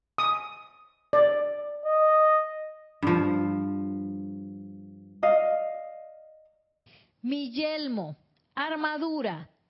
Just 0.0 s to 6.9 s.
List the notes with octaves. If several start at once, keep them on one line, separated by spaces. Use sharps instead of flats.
D#6
D5
D#5
G2 F3
D5 D#5 F5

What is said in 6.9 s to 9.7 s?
mi yelmo, armadura,